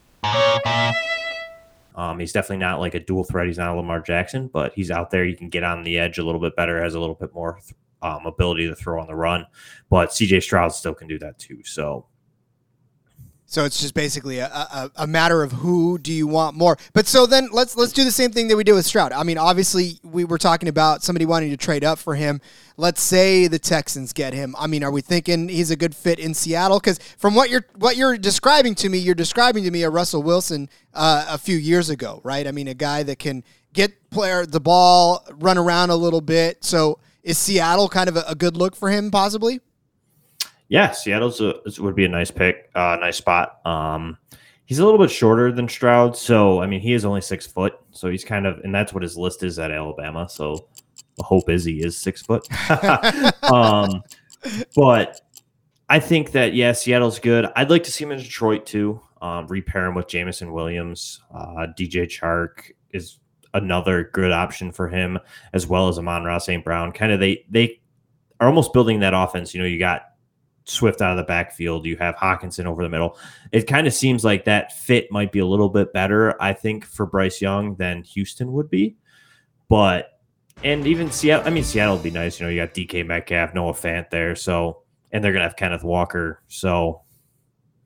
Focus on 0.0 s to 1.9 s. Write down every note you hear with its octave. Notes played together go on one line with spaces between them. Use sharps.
G#2
A#2 C#5
A#2 E5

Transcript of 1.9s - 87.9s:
Um, he's definitely not like a dual threat. He's not a Lamar Jackson, but he's out there. You can get on the edge a little bit better, has a little bit more um, ability to throw on the run. But CJ Stroud still can do that too. So so it's just basically a, a, a, matter of who do you want more. But so then let's let's do the same thing that we did with Stroud. I mean, obviously we were talking about somebody wanting to trade up for him. Let's say the Texans get him. I mean, are we thinking he's a good fit in Seattle? Because from what you're what you're describing to me, you're describing to me a Russell Wilson uh, a few years ago, right? I mean, a guy that can get player the ball, run around a little bit. So is Seattle kind of a, a good look for him, possibly? Yeah, Seattle's a, would be a nice pick, uh, nice spot. Um, he's a little bit shorter than Stroud, so I mean he is only six foot, so he's kind of, and that's what his list is at Alabama. So the hope is he is six foot. um, but I think that yeah, Seattle's good. I'd like to see him in Detroit too. Um, repair him with Jameson Williams. Uh, DJ Chark is another good option for him, as well as Amon-Ra St. Brown. Kind of they they are almost building that offense. You know, you got Swift out of the backfield. You have Hockenson over the middle. It kind of seems like that fit might be a little bit better, I think, for Bryce Young than Houston would be. But and even Seattle, I mean, Seattle would be nice. You know, you got DK Metcalf, Noah Fant there, so and they're gonna have Kenneth Walker. So